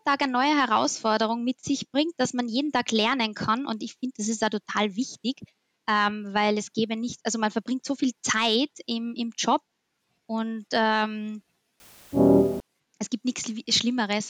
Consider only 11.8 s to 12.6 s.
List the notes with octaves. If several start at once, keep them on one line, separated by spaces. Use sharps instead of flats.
E2 B2 G3 C#4 E4